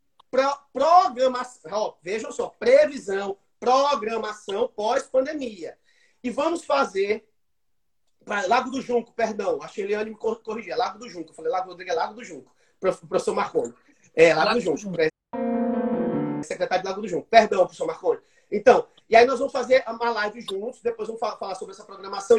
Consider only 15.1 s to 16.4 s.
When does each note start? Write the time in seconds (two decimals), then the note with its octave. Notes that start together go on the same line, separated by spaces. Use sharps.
15.33 A#3 C4
15.53 A3 B3
15.72 A3 B3
15.93 E3 F#3
16.13 D3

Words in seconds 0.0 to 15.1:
pro, programação, vejam só, previsão, programação pós-pandemia. E vamos fazer para Lago do Junco, perdão, a Cheliane me corrigia, Lago do Junco, eu falei Lago Rodrigues, é Lago do Junco, professor Marconi. É, Lago, Lago do Junco, Junco.